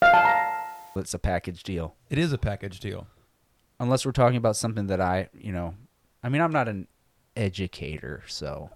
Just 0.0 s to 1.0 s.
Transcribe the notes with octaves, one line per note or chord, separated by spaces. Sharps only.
F5
A5
A#5